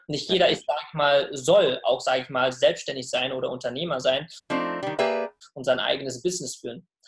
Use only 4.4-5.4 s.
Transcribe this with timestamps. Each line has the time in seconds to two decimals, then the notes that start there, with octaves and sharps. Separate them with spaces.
4.50 F3 A3 C4 D4 D#4
4.83 D#3 G3
4.99 A#3 G4 G#4 B4 D5 E5